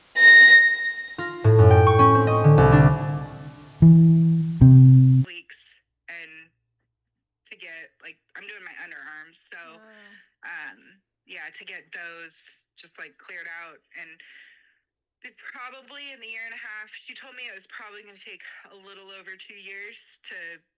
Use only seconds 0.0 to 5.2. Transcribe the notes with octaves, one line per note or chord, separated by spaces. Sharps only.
A#6
F4
A2
F#2
G5
C#6
C#4
C4
D#5
D3
C2
D4
E3
C3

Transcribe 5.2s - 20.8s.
weeks, and to get, like, I'm doing my underarms. So, Oh. um yeah to get those just like cleared out and it probably in the year and a half she told me it was probably going to take a little over two years to